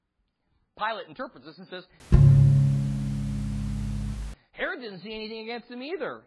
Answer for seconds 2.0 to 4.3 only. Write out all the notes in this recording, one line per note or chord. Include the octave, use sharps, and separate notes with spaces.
G#1 C#3